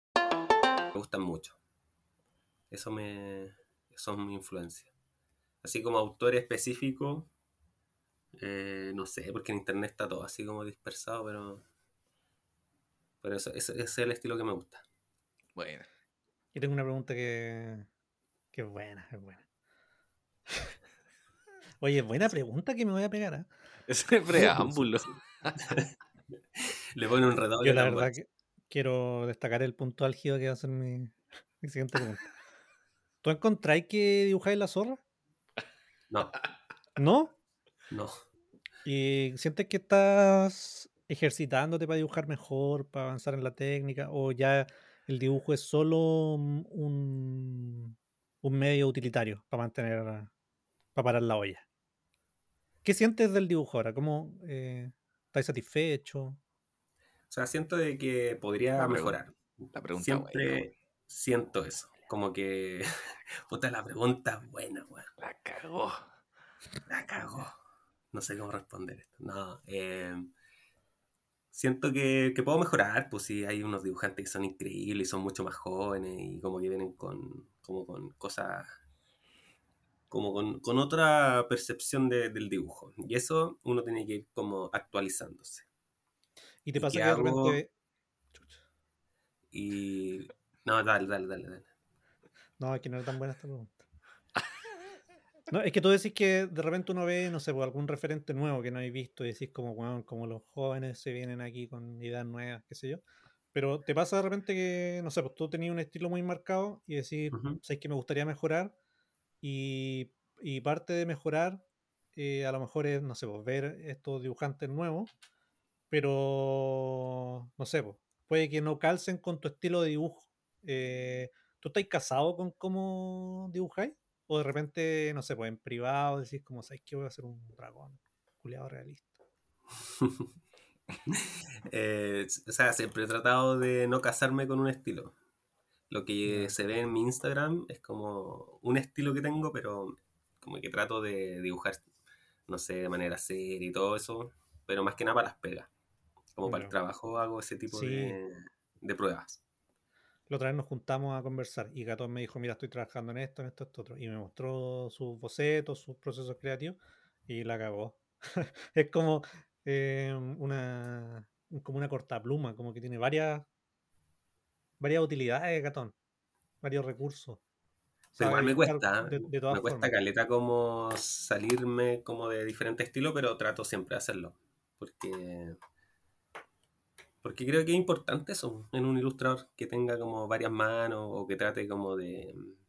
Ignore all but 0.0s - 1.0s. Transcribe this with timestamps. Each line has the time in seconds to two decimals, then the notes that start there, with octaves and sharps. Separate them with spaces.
0.16 F4
0.31 E3
0.50 A4
0.63 C4
0.78 F3